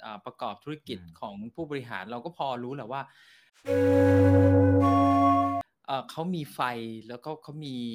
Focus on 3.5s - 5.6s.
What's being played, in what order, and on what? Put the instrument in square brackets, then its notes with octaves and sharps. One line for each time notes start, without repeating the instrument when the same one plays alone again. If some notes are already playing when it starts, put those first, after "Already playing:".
[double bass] G2 [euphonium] C#4 [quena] B4 [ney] C#5
[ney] F5 [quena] C#6